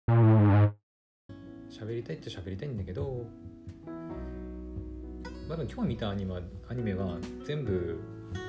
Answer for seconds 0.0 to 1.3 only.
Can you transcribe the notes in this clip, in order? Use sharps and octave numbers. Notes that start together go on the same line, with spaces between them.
A#2
A2
G#2
G2
G#2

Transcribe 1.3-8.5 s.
喋りたいっちゃ喋りたいんだけどまだ今日見たアニメアニメは全部